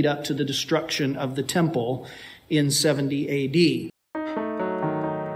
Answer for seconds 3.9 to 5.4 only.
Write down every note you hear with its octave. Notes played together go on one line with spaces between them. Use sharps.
D#4
A3
F#3
D#3
D#4